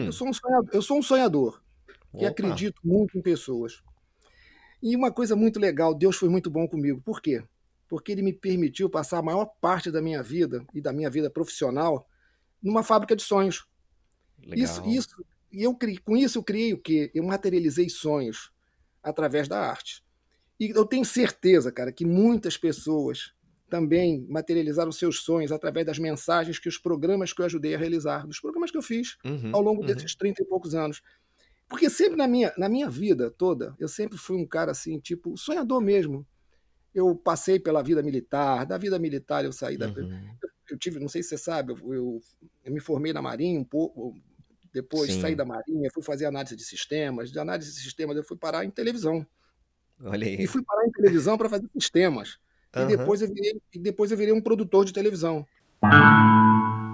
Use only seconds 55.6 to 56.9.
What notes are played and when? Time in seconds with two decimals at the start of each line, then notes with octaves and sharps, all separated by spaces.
55.83 G#2
55.92 D3
56.01 A2